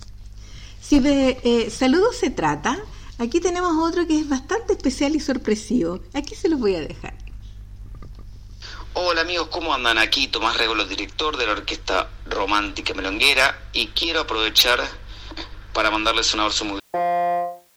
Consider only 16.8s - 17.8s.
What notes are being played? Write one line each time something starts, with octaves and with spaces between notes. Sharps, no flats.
F3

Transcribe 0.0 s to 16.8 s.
Si de eh, saludos se trata, Aquí tenemos otro que es bastante especial y sorpresivo. Aquí se los voy a dejar. Hola amigos, ¿cómo andan? Aquí Tomás Regolo, director de la Orquesta Romántica Melonguera y quiero aprovechar para mandarles un abrazo muy